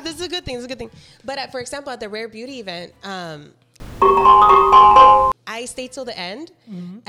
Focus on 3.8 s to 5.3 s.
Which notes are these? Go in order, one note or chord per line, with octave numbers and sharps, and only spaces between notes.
G4 A#5 C#6
A#5
G#5 C6
D#6
G4 A#5 C#6
G#5 C6
A#5
C5 G#5 C6